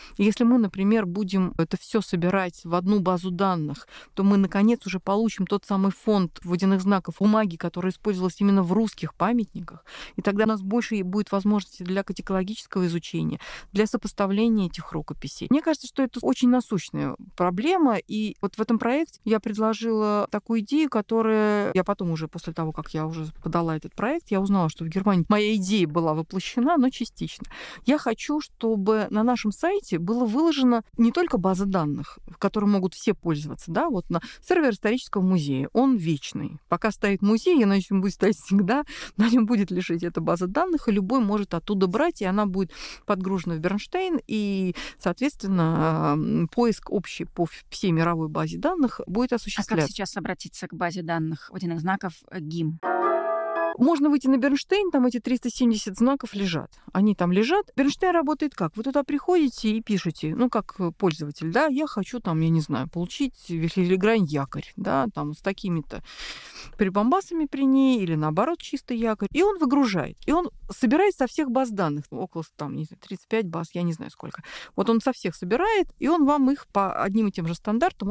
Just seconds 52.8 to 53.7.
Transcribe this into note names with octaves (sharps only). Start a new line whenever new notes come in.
F#3 A#3 D#4 F4
G4 G#4 E5
E4 G#5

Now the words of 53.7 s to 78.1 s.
Можно выйти на Бернштейн, там эти 370 знаков лежат. Они там лежат. Бернштейн работает как? Вы туда приходите и пишете, ну, как пользователь, да, я хочу там, я не знаю, получить филигрань якорь, да, там с такими-то прибамбасами при ней или наоборот чистый якорь. И он выгружает. И он собирает со всех баз данных, около там, не знаю, 35 баз, я не знаю сколько. Вот он со всех собирает, и он вам их по одним и тем же стандартам,